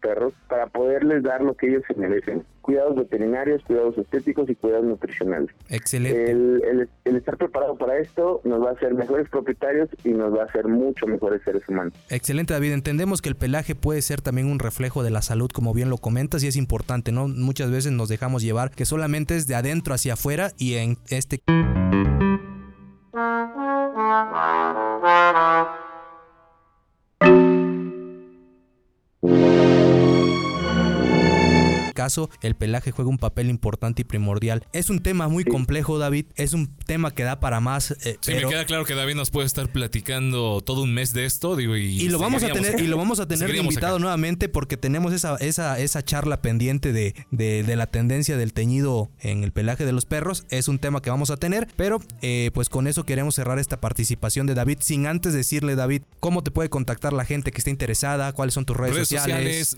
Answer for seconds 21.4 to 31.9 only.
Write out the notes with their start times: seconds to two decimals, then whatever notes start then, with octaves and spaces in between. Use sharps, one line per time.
21.48 E3
21.62 B1
21.76 F#2
21.92 G2
22.05 C#2
22.21 G3
23.15 A#3
23.56 C#4
23.95 A3
24.31 E2
24.73 A2
25.02 F3
25.32 E3
27.21 F3 C4 F#4
29.24 F2 C3 D#4
29.96 C#6
30.53 D#2 F3 F#6
30.96 B1 E2 A5 C#7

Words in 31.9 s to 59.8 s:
caso el pelaje juega un papel importante y primordial. Es un tema muy complejo, David, es un tema que da para más. Eh, sí, me queda claro que David nos puede estar platicando todo un mes de esto, digo, y, lo vamos a tener, y lo vamos a tener invitado nuevamente porque tenemos esa, esa, esa charla pendiente de, de, la tendencia del teñido en el pelaje de los perros. Es un tema que vamos a tener, pero eh, pues con eso queremos cerrar esta participación de David sin antes decirle, David, cómo te puede contactar la gente que esté interesada, cuáles son tus redes, redes sociales?